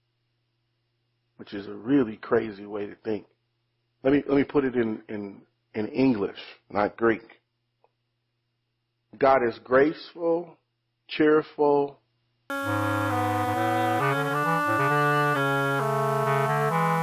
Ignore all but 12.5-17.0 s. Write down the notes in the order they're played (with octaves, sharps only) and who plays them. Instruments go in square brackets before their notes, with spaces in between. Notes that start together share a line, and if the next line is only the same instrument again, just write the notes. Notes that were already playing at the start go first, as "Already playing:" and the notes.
Already playing: [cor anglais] C#4
[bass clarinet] G#2
[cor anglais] B3
[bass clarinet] G#2
A2
[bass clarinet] C#3 [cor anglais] D4
[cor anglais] C#4
[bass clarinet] D3
[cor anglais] C#4
[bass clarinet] D3 [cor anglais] D4
[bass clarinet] E3
A2
C#3
D3
[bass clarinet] C#3 [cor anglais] C#4
[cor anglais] A3
[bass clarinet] C#3
D3
[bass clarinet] E3 [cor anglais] G#3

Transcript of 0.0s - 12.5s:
Which is a really crazy way to think. Let me, let me put it in, in, in English, not Greek. God is graceful, cheerful,